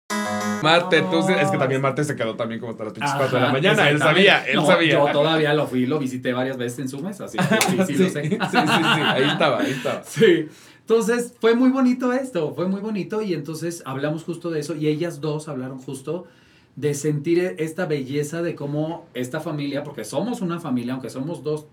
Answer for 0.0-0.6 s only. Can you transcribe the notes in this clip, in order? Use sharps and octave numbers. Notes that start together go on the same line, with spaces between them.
G#3 E4
G#2
G#3